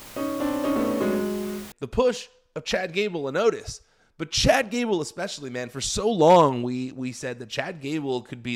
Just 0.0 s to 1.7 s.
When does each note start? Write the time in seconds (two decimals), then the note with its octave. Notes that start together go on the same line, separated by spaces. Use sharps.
0.16 C#4 D#4
0.40 C4 D4
0.64 C#4 D#4
0.76 A3 B3
1.00 F#3 G#3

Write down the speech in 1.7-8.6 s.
the push of Chad Gable and Otis. But Chad Gable, especially, man, for so long we we said that Chad Gable could be